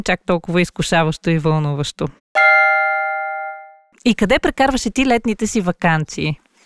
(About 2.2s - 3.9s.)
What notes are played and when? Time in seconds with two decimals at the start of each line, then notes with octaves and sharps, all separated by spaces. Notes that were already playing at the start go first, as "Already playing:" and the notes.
2.35 D#5 G5 F6 C7